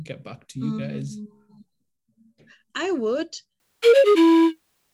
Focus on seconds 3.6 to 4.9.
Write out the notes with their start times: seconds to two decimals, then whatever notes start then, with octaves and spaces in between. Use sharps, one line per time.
3.84 A#4
3.94 C#5
4.05 G#4
4.16 E4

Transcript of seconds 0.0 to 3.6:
get back to you guys. Mm. I would,